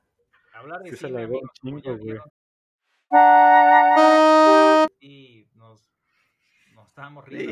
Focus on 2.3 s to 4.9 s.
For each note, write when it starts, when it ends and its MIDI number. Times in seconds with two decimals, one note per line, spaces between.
3.11 4.14 62
3.11 4.14 78
3.11 4.14 82
3.97 4.84 63
3.97 4.84 75
4.44 4.71 67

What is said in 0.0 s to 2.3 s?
Hablar de sí cine, amigos, chingo, güey.